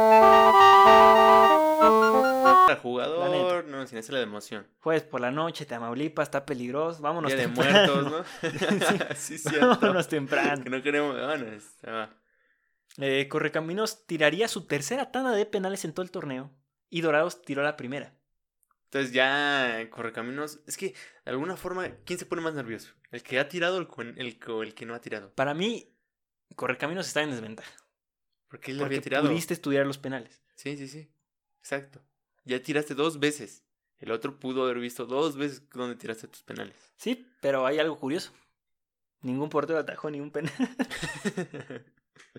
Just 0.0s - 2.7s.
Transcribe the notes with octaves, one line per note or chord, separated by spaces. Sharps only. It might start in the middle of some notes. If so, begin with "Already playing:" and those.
Already playing: A3
A5
G4
A#5
B5
G4
A#5
B5
A3 A#5
B5
G4 A#5
B5
A#5
D#4
A3 E6
F6
C4
F6
F#4 F6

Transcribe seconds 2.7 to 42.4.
al jugador, no, sin hacerle de emoción. Jueves por la noche, Tamaulipas, está peligroso, vámonos Día de temprano. muertos, ¿no? sí, cierto. vámonos temprano. Que no queremos. Bueno, está- Eh, Correcaminos tiraría su tercera tanda de penales en todo el torneo y Dorados tiró la primera. Entonces ya Correcaminos. Es que de alguna forma, ¿quién se pone más nervioso? ¿El que ha tirado o el, el, el que no ha tirado? Para mí, Correcaminos está en desventaja. Porque él Porque había tirado. pudiste estudiar los penales. Sí, sí, sí. Exacto. Ya tiraste dos veces. El otro pudo haber visto dos veces dónde tiraste tus penales. Sí, pero hay algo curioso. Ningún portero atajó ni un penal.